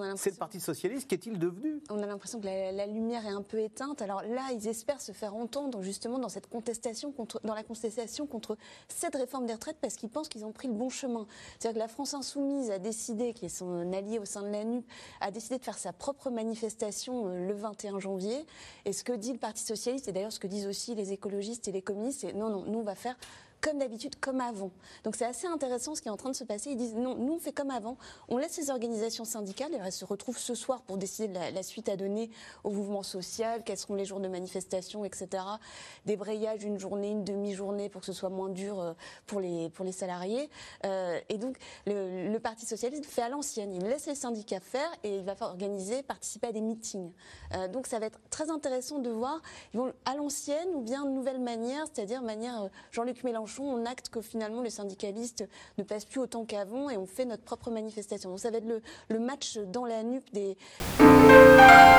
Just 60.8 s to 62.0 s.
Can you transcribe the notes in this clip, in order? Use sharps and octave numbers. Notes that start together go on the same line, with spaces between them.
F2 D3 A4
A4
C5
G5
F5
G5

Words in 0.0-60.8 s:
C'est le Parti Socialiste, qu'est-il devenu On a l'impression que la, lumière est un peu éteinte. Alors là, ils espèrent se faire entendre justement dans cette contestation, contre, dans la contestation contre cette réforme des retraites parce qu'ils pensent qu'ils ont pris le bon chemin. C'est-à-dire que la France Insoumise a décidé, qui est son allié au sein de la NUP, a décidé de faire sa propre manifestation euh, le 21 janvier. Et ce que dit le Parti Socialiste, et d'ailleurs ce que disent aussi les écologistes et les communistes, c'est non, non, nous on va faire comme d'habitude, comme avant. Donc c'est assez intéressant ce qui est en train de se passer. Ils disent non, nous on fait comme avant, on laisse les organisations syndicales, elles se retrouvent ce soir pour décider de la, suite à donner au mouvement social, quels seront les jours de manifestation, etc. Débrayage, une journée, une demi-journée pour que ce soit moins dur euh, pour les, pour les salariés. Euh, et donc le, Parti socialiste fait à l'ancienne, il laisse les syndicats faire et il va organiser, participer à des meetings. Euh, donc ça va être très intéressant de voir, ils vont à l'ancienne ou bien de nouvelle manière, c'est-à-dire manière Jean-Luc Mélenchon on acte que finalement les syndicalistes ne passent plus autant qu'avant et on fait notre propre manifestation. Donc ça va être le, match dans la nuque des,